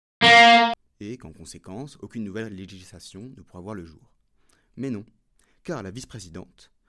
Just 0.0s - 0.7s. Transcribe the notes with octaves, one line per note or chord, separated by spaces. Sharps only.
A#3